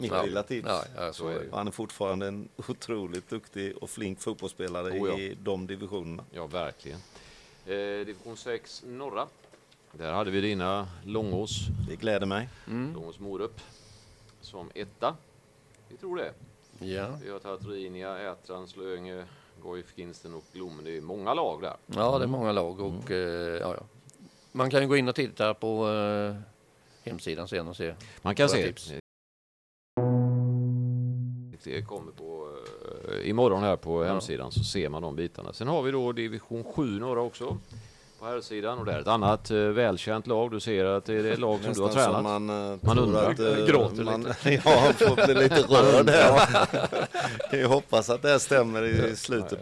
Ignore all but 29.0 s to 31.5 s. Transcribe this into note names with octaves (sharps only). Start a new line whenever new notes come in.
B2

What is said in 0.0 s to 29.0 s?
mitt ja. lilla tips. Ja, ja, så är Han är fortfarande en otroligt duktig och flink fotbollsspelare Oh ja. i de divisionerna. Ja, verkligen. Eh, division 6 norra. Där hade vi dina Långås, Det gläder mig. Långås Morup, som etta. Vi tror det. Ja. Vi har tagit Rinia, Ätran, Slöinge, Goif, Ginsten och Glommen. Det är många lag där. ja, det är många lag och eh, ja, ja. man kan ju gå in och titta på eh, hemsidan sen och se. Man kan se, tips.